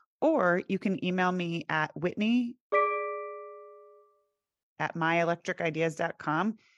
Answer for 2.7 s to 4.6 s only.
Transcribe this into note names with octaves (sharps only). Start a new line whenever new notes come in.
G#4 D5 D6 B6 D7